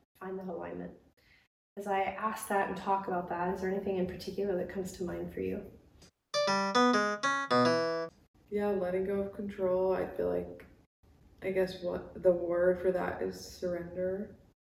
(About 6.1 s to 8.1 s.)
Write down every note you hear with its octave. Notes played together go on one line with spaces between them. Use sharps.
D5
G3
B3
G#3
C#4
B2
E3